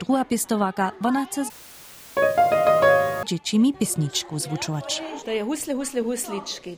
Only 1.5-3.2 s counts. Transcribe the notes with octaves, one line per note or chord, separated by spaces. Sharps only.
C#5
D#5
F5
D#5
D#5
C#5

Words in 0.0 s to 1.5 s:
druhá pěstováka, ona chce s